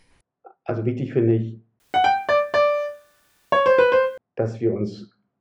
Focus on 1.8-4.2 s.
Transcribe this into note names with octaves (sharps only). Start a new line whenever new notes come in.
F#5
G5
D5
D5
C#5
C5
B4
C5